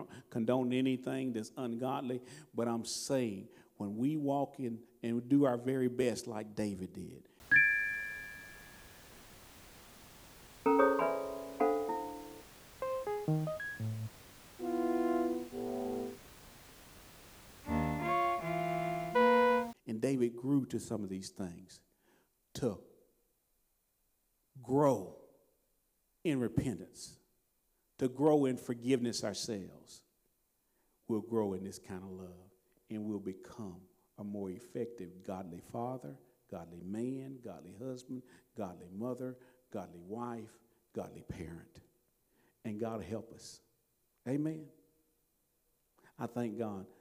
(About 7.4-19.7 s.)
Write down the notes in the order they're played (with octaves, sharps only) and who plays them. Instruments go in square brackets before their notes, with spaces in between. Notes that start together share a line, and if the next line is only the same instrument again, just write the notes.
[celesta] G#6 A6 D7
[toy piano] C#4 A4 A#4 G5 A#5
E4 G#4 C5 C#5 C#6 D#6
B4 D5 E5 G#5 B5 C6
D4 A4 C5 F5 F#5 B5
E4
[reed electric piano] C5
G#4
D#3
D#5
G#6
A2
[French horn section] B3 E4 F4
A2 B3 G4
[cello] D#2 D4
F4 C#5
E3 F4
[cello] A#3 [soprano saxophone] B4